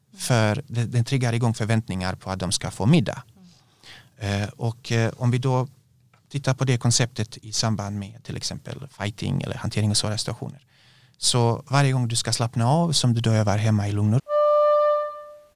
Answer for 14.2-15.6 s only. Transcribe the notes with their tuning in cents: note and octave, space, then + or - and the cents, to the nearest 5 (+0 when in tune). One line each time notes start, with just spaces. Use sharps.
D5 +20